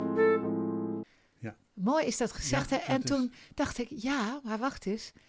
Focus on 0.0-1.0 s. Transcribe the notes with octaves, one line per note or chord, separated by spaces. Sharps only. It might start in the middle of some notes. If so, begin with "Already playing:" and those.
Already playing: A2 F3 G#3 C4
A4
A2 F3 G#3 C4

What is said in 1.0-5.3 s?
Mooi is dat gezegd. Ja, hè? En is- toen dacht ik, ja, maar wacht eens.